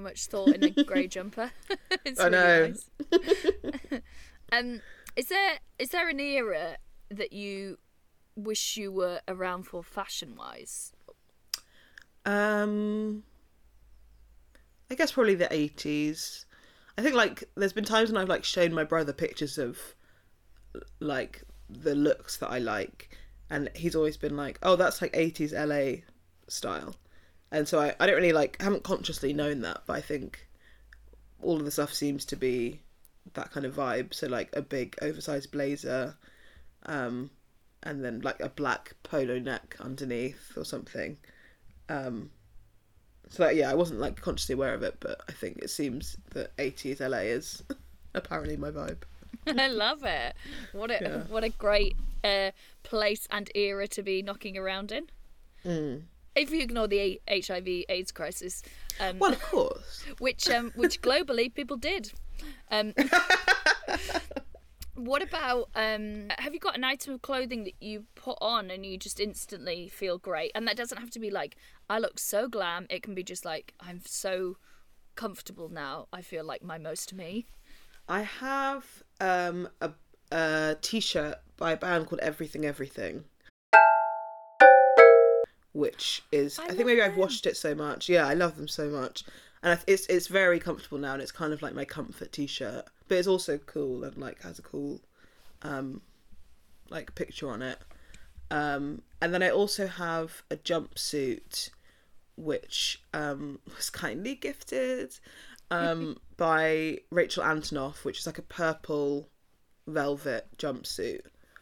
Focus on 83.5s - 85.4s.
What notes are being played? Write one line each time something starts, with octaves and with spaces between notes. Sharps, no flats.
E5 G#5 A5 F6 G6 E7
C5 C#5 G5 F#6 A6
A#4 C5 E5 E6 G#6 C#7